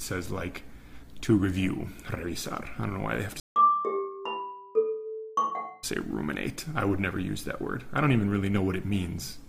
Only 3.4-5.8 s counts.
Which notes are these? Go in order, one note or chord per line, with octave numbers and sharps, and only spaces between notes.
D6
G4
B5
A4
C#6
F#5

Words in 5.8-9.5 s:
say ruminate. I would never use that word. I don't even really know what it means